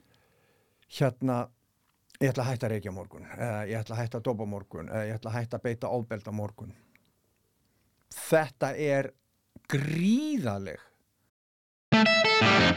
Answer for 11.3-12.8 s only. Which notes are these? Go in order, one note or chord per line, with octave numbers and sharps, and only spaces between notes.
A3
E5
A4
A2 G3
F2 D#4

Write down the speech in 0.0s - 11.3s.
hérna ég ætla að hætta að reykja morgun eða ég ætla að hætta að dopa morgun eða ég ætla að hætta að beita ofbelda á morgun. Þetta er gríðaleg